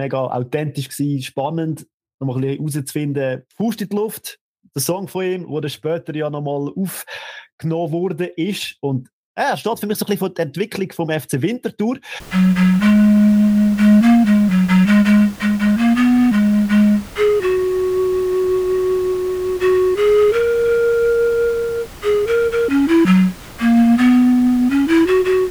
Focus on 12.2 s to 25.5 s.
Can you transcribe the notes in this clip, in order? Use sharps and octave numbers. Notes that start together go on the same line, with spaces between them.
F#3
F#3
G#3
G#3
A#3
G#3
F#3
F#3
G#3
G#3
G#3
G#3
A#3
B3
G#3
G#3
G#4
F#4
F#4
G#4
A#4
G#4
A#4
A#4
C#4
E4
F#3
A#3
B3
C#4
E4
F#4
F#4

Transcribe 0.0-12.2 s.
Mega authentisch gewesen, spannend, nochmal ein bisschen herauszufinden. Fuß in die Luft, der Song von ihm, der später ja nochmal aufgenommen wurde ist. Und er steht für mich so ein bisschen für die Entwicklung vom FC Winterthur,